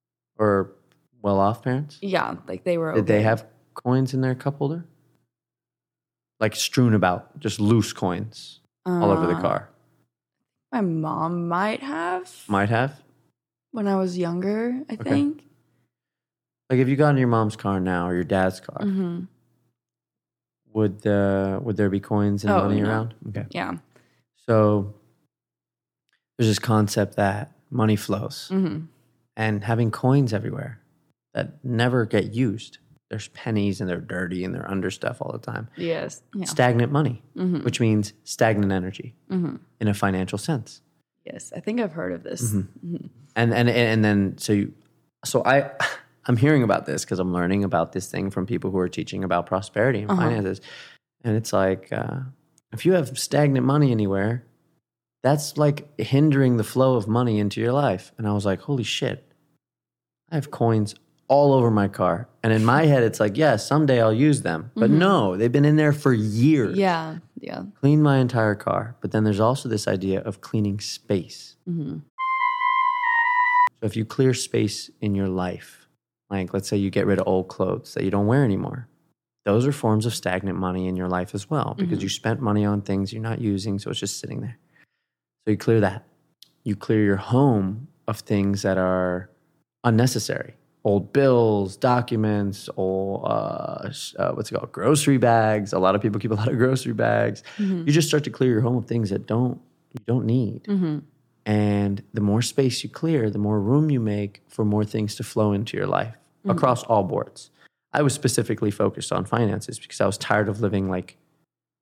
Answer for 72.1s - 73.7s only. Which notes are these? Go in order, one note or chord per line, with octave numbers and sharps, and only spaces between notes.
C6
B5
C6
B5
A#5
B5
B5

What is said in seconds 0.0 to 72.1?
or well off parents? Yeah, like they were. Did they have coins in their cup holder? Like strewn about, just loose coins all over the Uh, car. My mom might have Might have. when I was younger. I think. Like if you got in your mom's car now or your dad's car, hmm would the would there be coins and Oh, money no. around? Okay. Yeah. So there's this concept that money flows hmm and having coins everywhere that never get used. There's pennies and they're dirty and they're under stuff all the time. Yes. Yeah. Stagnant money, Mhm. which means stagnant energy hmm in a financial sense. Yes, I think I've heard of this. Mm-hmm. and and and then so you so i i'm hearing about this because i'm learning about this thing from people who are teaching about prosperity and finances and it's like uh, if you have stagnant money anywhere that's like hindering the flow of money into your life and i was like holy shit i have coins all over my car and in my head it's like yeah someday i'll use them but no they've been in there for years Yeah. Yeah. clean my entire car. But then there's also this idea of cleaning space. Mm-hmm.